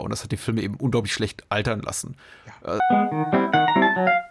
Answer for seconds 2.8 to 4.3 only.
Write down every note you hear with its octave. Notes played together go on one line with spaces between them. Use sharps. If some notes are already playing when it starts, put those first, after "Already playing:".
Already playing: F#5
G#3 B3
D#3
G3 C4 E4
D#3 F#5
A#5
G3 C4 E4
A5
F#3
F5